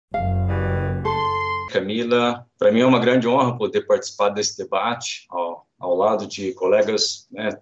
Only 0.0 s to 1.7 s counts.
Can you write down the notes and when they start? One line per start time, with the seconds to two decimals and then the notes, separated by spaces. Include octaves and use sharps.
0.14 F#1 F#2 F5
0.48 B2 E3 G3
1.05 A4 C6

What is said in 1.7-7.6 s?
Camila. Para mim é uma grande honra poder participar desse debate ao lado de colegas né,